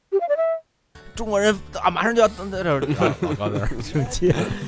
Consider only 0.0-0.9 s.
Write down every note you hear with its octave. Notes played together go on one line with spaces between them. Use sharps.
G4
F5
D5
E5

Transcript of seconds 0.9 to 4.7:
中国人啊，马上就要在这儿，啊 老高在那儿。就接，